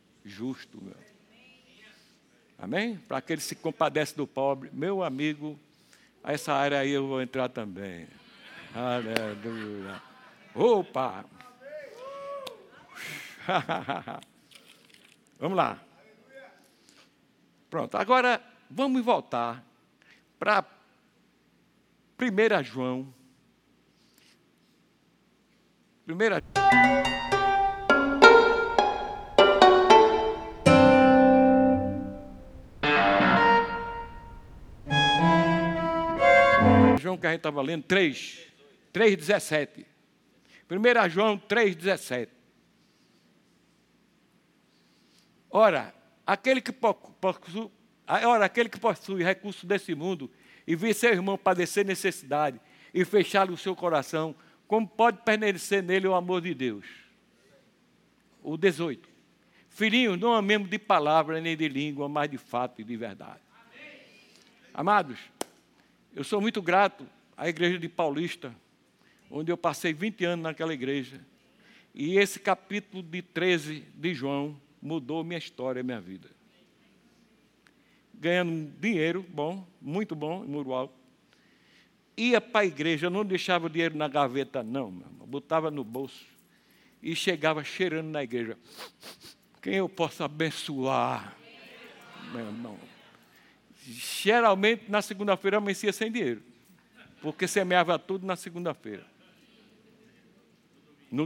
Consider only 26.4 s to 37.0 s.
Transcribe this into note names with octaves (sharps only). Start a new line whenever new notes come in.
G4
B3
C#5
A#5
G4
C#4
A4 A#4
G#5
G3 D5
F#4
E4 A4
G2 C4 D4
D3
G2
B1
A#4
D3 G#5
F3 E4
E4
C5 C#5 F5
G2 D3 A3 C4 B4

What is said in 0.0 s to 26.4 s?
justo. Meu. Amém? Para aquele que se compadece do pobre, meu amigo, essa área aí eu vou entrar também. Aleluia. Opa! vamos lá. Pronto, agora vamos voltar para 1 João 1